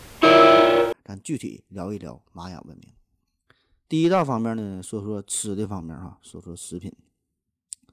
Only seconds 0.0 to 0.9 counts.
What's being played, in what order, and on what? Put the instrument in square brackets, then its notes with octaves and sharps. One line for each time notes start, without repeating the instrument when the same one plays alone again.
[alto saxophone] E4 [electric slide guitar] F4 C#5 D5 [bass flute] A#4